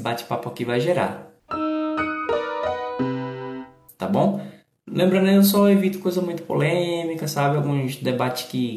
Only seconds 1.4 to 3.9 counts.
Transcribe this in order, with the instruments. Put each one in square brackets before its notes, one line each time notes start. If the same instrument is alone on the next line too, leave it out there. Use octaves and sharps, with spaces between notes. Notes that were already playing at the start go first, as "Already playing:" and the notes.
[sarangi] D#4 [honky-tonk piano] E6
[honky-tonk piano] D#6 F#6 C#7
[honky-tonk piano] A#4 D5 [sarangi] B4
[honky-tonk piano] D#5 F#5
C3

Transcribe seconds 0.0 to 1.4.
bate-papo aqui vai gerar,